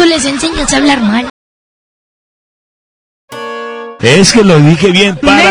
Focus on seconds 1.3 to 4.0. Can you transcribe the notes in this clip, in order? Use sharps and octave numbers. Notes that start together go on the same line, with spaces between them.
A#3 D4 C#5